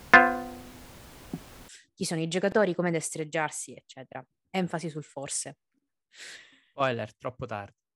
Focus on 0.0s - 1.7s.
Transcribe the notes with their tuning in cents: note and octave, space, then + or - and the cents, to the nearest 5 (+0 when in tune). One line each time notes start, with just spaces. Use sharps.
B3 +25 F4 +0 C5 +15